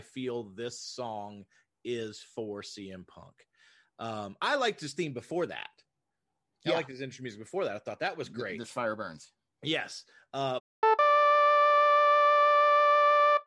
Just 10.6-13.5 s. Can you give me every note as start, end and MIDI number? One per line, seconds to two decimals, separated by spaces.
10.83 10.93 69
10.99 13.37 74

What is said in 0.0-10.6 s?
feel this song is for CM Punk. Um, I liked his theme before that. I liked his intro music before that. I thought that was great. This fire burns. Yes. Uh,